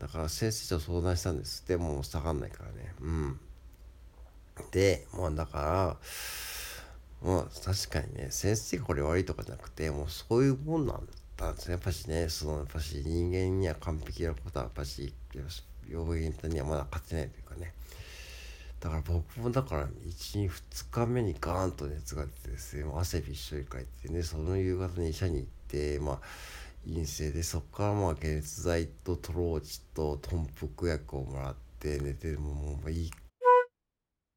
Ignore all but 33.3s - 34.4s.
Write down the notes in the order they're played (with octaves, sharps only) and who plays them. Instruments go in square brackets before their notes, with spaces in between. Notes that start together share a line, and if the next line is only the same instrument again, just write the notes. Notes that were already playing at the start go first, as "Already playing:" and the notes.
[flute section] B4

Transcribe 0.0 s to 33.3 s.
だから先生と相談したんです。でもう下がんないからね。うん。で、まあだから、まあ確かにね、先生がこれ悪いとかじゃなくて、もうそういうもんなんだんですね。やっぱしね、そのやっぱし人間には完璧なことはやっぱし、病院にはまだ勝てないというかね。だから僕もだから1日2日目にガーンと熱が出てですね、汗びっしょりかいてね、その夕方に医者に行って、まあ陰性でそこからまあ解熱剤とトローチと豚腹薬をもらって寝てももう一